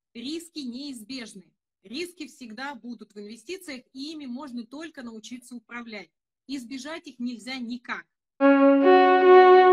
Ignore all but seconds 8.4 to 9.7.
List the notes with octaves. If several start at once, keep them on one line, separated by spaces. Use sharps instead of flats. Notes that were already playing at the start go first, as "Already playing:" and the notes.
Already playing: C#4
F#4
F#4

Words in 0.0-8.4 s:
риски неизбежны. Риски всегда будут в инвестициях, и ими можно только научиться управлять. Избежать их нельзя никак.